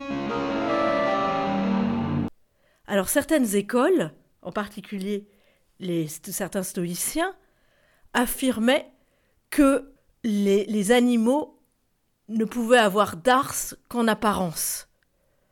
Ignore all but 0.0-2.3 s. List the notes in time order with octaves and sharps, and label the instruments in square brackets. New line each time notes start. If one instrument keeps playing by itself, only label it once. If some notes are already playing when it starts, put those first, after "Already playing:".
Already playing: [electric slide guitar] C#4
G#3
[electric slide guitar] C#4 [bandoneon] G#4 A#4
[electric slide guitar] E4
[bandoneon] F5
[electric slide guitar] C#4 [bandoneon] D5 E5
[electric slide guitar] G#3
G4
C#4
G3
A#3
F#2
D3